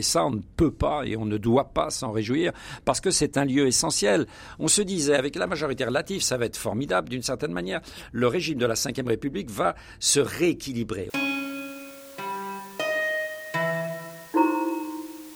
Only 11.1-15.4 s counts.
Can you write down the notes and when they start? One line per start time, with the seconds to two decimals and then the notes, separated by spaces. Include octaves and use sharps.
11.14 C#4
12.18 G3
12.79 D#5
13.54 E3
14.34 D#4 E4 F#4 C5 A#5 C#6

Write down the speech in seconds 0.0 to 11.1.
Et ça, on ne peut pas et on ne doit pas s'en réjouir parce que c'est un lieu essentiel. On se disait avec la majorité relative, ça va être formidable d'une certaine manière. Le régime de la Ve République va se rééquilibrer.